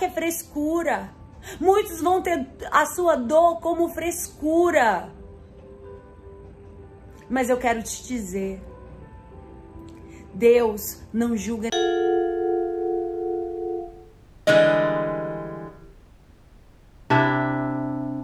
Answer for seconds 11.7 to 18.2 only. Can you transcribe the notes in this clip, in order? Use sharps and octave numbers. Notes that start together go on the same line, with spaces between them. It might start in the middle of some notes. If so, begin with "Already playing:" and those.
F4 G#4 A4 F5 F#5
D3 E3 G3 G#3 D#5
C3 D4 E4 E5